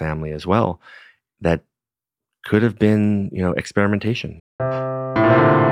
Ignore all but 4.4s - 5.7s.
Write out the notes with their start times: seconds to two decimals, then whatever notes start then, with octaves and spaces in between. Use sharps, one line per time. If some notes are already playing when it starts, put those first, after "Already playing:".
4.60 C3
5.16 A2
5.24 A#2
5.30 C3
5.38 D3